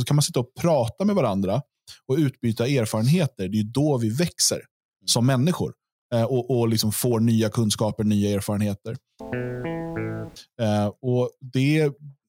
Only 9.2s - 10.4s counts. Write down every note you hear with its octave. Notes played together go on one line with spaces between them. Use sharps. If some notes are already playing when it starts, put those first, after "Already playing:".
Already playing: A3 C4
B2
E3
A2